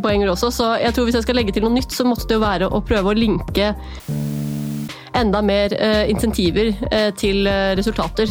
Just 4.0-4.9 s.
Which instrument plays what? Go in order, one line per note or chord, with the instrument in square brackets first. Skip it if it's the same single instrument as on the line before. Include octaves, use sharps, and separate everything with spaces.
[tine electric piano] D3 A3 D4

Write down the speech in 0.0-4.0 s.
poenger også, så jeg tror hvis jeg skal legge til noe nytt, så måtte det jo være å prøve å linke